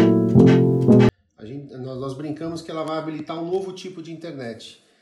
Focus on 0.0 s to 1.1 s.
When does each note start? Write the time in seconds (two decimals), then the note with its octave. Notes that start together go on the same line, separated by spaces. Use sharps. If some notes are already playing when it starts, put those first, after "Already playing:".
Already playing: A#2 F#3 A3 E4
0.35 C3 F3 A3
0.88 B2 G#3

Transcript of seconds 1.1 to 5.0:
A gente, nós, nós brincamos que ela vai habilitar um novo tipo de internet.